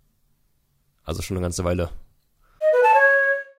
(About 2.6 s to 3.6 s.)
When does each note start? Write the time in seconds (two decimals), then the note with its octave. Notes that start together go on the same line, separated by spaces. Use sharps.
2.61 D#5
2.72 B4
2.83 A5
2.94 C#5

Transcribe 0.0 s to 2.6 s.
Also schon eine ganze Weile.